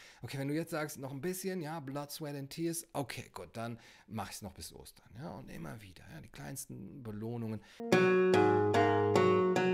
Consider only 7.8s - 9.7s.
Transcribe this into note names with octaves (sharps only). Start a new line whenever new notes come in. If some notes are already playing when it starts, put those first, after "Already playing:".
Already playing: A#3
F#3
G#2
G#2 A#3
F#3
F#3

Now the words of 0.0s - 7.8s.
okay, wenn du jetzt sagst, noch ein bisschen, ja, Blood, Sweat and Tears, okay, gut, dann mache ich es noch bis Ostern. Ja, und immer wieder, ja, die kleinsten Belohnungen,